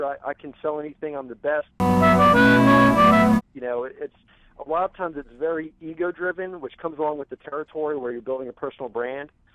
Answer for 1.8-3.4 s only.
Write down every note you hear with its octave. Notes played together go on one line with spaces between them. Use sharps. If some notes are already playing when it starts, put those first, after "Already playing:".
Already playing: G2 F#3 B3
E5
D5
B2 A3 C#4 E4 B4
C#5
A2 F#3 B3 D5
E5